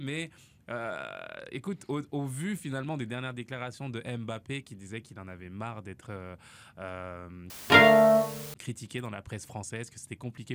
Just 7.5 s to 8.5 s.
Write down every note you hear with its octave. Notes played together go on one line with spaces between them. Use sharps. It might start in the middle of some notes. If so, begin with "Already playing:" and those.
D3 A3 A#4 F5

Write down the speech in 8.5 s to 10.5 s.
critiqué dans la presse française, que c'était compliqué